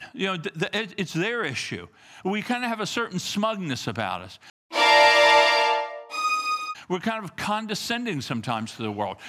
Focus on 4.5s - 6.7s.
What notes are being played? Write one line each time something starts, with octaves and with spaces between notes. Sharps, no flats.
E4 A#4 D5 F5 A5 A#5
D#6